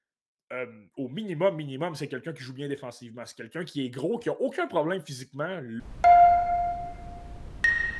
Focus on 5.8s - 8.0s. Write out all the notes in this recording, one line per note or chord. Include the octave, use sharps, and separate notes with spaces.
F5
A#6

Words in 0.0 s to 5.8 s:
euh, au minimum, minimum, c'est quelqu'un qui joue bien défensivement. C'est quelqu'un qui est gros, qui n'a aucun problème physiquement